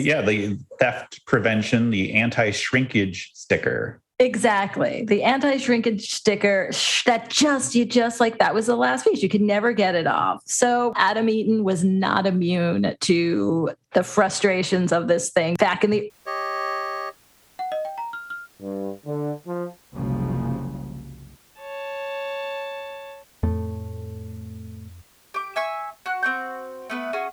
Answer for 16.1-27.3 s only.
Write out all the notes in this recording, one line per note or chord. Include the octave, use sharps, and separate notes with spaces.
G4 C#5 D#5
F#5
D#5
G5
A#5
F6
F6
G2
D3
F3
F#1 C2 C#3 F3
C#5 A5
F2 A2 A3
G4 D6
E5 G#5 C#6 E6
F#4 F#6
C4 F#4 G6
A3 B3 B4
C#4 F#4 G#4